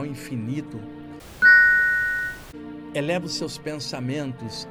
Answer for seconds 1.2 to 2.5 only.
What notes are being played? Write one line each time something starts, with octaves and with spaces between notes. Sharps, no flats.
F#6 A#6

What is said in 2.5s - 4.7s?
Eleva os seus pensamentos